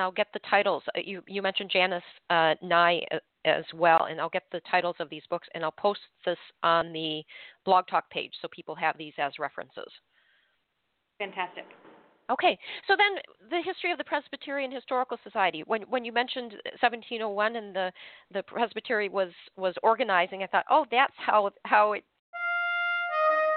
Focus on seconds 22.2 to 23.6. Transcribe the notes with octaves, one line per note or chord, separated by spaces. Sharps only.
F5
D#5
D#5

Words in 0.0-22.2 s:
I'll get the titles. Uh, you you mentioned Janice uh, Knight uh, as well, and I'll get the titles of these books and I'll post this on the blog talk page so people have these as references. Fantastic. Okay, so then the history of the Presbyterian Historical Society. When when you mentioned 1701 and the the Presbytery was was organizing, I thought, oh, that's how how it,